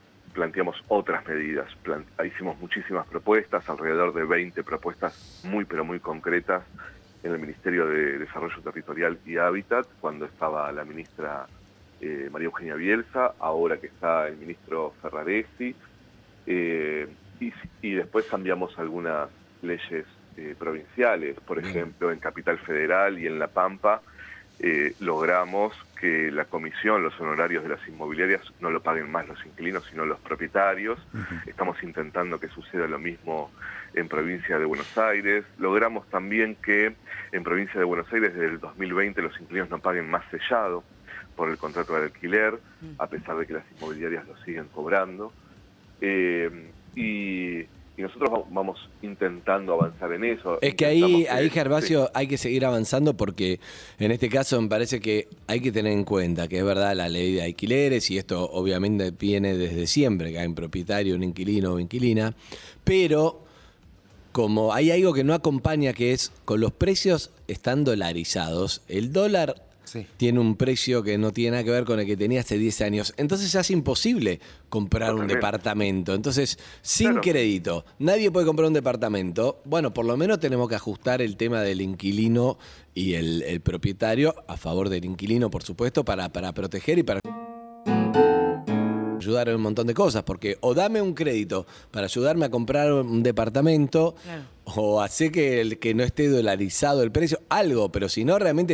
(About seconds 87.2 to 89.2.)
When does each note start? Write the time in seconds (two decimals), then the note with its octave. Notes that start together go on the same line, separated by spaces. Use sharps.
87.24 A#3
87.86 E2 A2 F#3 A#3 B3
88.14 F2 D#3 B3 C4 A4 F#5
88.67 A2 C#3 B3 D#4